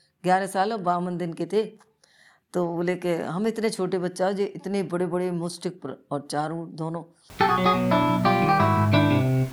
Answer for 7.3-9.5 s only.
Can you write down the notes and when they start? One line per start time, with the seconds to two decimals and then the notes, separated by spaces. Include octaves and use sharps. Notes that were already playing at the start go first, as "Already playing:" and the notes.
7.40 B1 G4 A4
7.49 F#4 G#4
7.58 F#3
7.66 F#4 G#4
7.74 B2
7.91 B1 D4 E4
8.08 B1
8.25 G3 F4 G4
8.42 D#3
8.49 G4
8.59 G#2 E4 F#4
8.77 G#2
8.93 D#3 D4 E4
9.10 C3